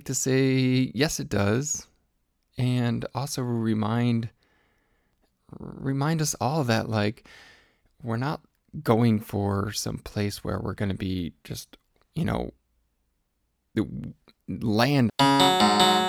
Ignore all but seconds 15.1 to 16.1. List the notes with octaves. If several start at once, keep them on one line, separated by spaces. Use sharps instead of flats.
C#3
F#3
G#2
F#3